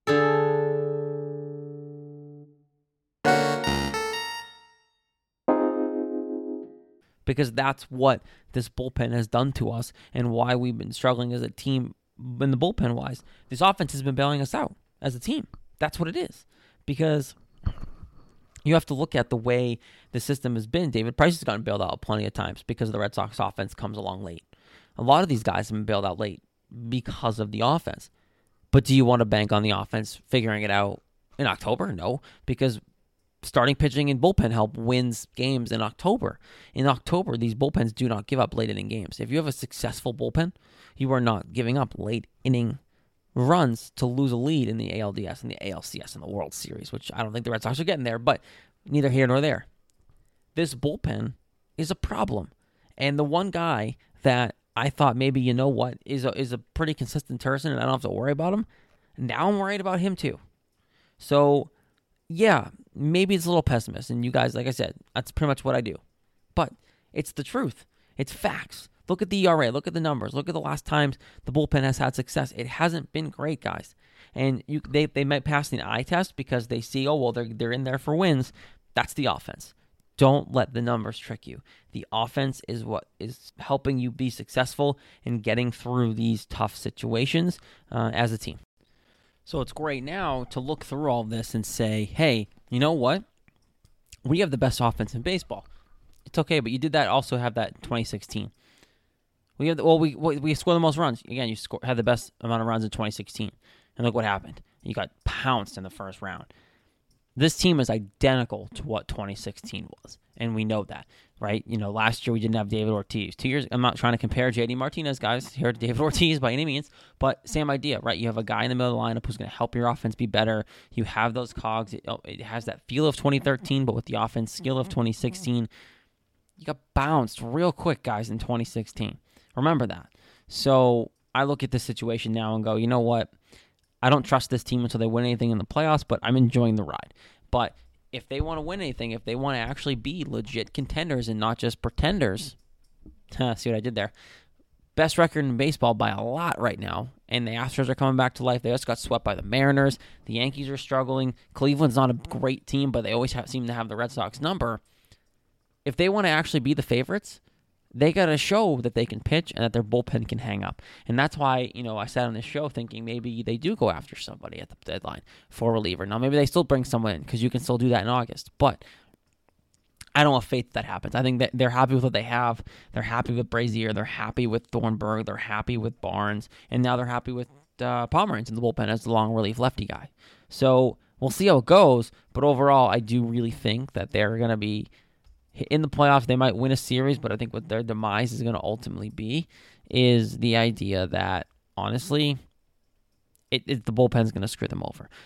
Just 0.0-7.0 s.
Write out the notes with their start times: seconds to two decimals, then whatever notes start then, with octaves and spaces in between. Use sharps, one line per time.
0.07 D3 G#4 A4
3.24 D3 A#3 C#4 F#4 F#5
3.64 C#2 A#5
3.94 A4
4.13 A#5
5.48 C4 D#4 F4 G#4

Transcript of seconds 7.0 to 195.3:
because that's what this bullpen has done to us and why we've been struggling as a team in the bullpen wise. This offense has been bailing us out as a team. That's what it is. Because you have to look at the way the system has been. David Price has gotten bailed out plenty of times because the Red Sox offense comes along late. A lot of these guys have been bailed out late because of the offense. But do you want to bank on the offense figuring it out in October? No, because starting pitching and bullpen help wins games in October. In October, these bullpens do not give up late inning games. If you have a successful bullpen, you are not giving up late inning runs to lose a lead in the ALDS and the ALCS and the World Series, which I don't think the Red Sox are getting there, but neither here nor there. This bullpen is a problem. And the one guy that I thought maybe, you know what, is a, is a pretty consistent person and I don't have to worry about him, now I'm worried about him too. So, yeah, maybe it's a little pessimist. And you guys, like I said, that's pretty much what I do. But it's the truth. It's facts. Look at the ERA. Look at the numbers. Look at the last times the bullpen has had success. It hasn't been great, guys. And you they, they might pass the eye test because they see, oh well, they're they're in there for wins. That's the offense. Don't let the numbers trick you. The offense is what is helping you be successful in getting through these tough situations uh, as a team. So it's great now to look through all this and say, hey, you know what? We have the best offense in baseball. It's okay, but you did that also have that 2016. We have the, well, we we score the most runs. Again, you score, had the best amount of runs in 2016, and look what happened. You got pounced in the first round. This team is identical to what 2016 was, and we know that, right? You know, last year we didn't have David Ortiz. Two years, I'm not trying to compare JD Martinez, guys, here to David Ortiz by any means, but same idea, right? You have a guy in the middle of the lineup who's going to help your offense be better. You have those cogs. It, oh, it has that feel of 2013, but with the offense skill of 2016. You got bounced real quick, guys, in 2016. Remember that. So I look at this situation now and go, you know what? I don't trust this team until they win anything in the playoffs, but I'm enjoying the ride. But if they want to win anything, if they want to actually be legit contenders and not just pretenders, see what I did there? Best record in baseball by a lot right now, and the Astros are coming back to life. They just got swept by the Mariners. The Yankees are struggling. Cleveland's not a great team, but they always have, seem to have the Red Sox number. If they want to actually be the favorites, they got to show that they can pitch and that their bullpen can hang up. And that's why, you know, I sat on this show thinking maybe they do go after somebody at the deadline for reliever. Now, maybe they still bring someone in because you can still do that in August. But I don't have faith that happens. I think that they're happy with what they have. They're happy with Brasier. They're happy with Thornburg. They're happy with Barnes. And now they're happy with uh, Pomeranz in the bullpen as the long relief lefty guy. So we'll see how it goes. But overall, I do really think that they're going to be in the playoffs, they might win a series, but I think what their demise is going to ultimately be is the idea that honestly, it, it the bullpen's going to screw them over.